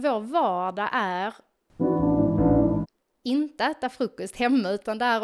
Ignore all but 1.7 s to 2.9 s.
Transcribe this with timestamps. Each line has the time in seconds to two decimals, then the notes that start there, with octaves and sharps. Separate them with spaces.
1.79 E3 B3 D4 F#4
1.99 A1 D4
2.18 G#2 E3
2.38 A1 D4
2.57 G#2 E3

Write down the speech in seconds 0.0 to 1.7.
vår vardag är